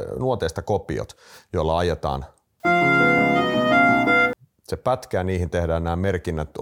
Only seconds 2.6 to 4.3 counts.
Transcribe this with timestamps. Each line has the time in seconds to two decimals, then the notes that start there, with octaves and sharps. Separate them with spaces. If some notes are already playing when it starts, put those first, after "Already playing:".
2.65 F3 F5
2.81 C#3
3.00 B3
3.17 C#2
3.35 F#3 D#5
3.54 B2
3.71 C#4 F5
3.88 B1
4.07 B3 F5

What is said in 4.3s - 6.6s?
se pätkää, niihin tehdään nämä merkinnät.